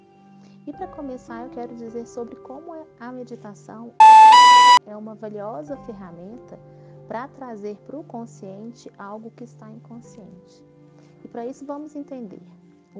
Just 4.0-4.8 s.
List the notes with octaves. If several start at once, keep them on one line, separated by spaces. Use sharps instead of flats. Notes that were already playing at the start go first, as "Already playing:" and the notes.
Already playing: A5
B5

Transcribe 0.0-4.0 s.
E para começar, eu quero dizer sobre como é a meditação